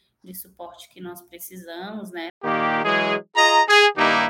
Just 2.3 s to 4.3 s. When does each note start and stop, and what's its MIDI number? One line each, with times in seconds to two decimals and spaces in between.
2.43 2.81 46
2.43 2.81 51
2.43 2.81 58
2.43 2.81 67
2.84 3.15 52
2.84 3.15 54
2.84 3.15 56
2.84 3.15 68
3.36 3.61 65
3.36 3.61 68
3.36 3.61 75
3.36 3.61 82
3.68 3.87 68
3.97 4.25 43
3.97 4.25 51
3.97 4.25 58
3.97 4.25 63
3.97 4.25 64
3.97 4.25 67